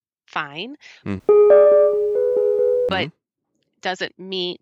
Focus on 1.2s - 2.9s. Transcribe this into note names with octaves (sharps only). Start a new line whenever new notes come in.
G#4
D5
G#4
G#4
B4
G#4
B4